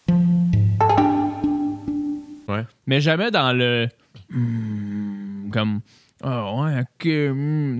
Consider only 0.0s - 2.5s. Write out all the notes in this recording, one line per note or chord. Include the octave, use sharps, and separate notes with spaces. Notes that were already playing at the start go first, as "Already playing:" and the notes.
F3
G#2
A4
G#4
D4 G4
D4
D4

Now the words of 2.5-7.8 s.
Ouais. Mais jamais dans le. Hmm, comme. Ah ouais, ok. hmm.